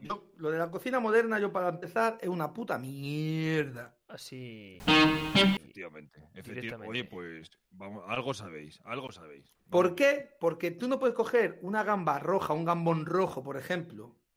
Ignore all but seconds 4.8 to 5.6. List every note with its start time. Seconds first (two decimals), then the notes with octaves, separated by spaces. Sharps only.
4.88 D#3
5.36 G3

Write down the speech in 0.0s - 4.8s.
Yo, lo de la cocina moderna, yo para empezar, es una puta mierda. Así...